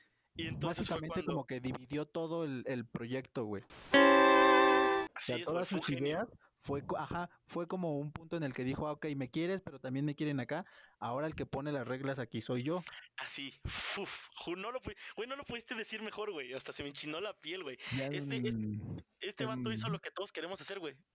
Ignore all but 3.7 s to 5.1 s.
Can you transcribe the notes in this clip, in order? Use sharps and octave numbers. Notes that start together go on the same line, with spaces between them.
C#4 E4 G4 C5 A5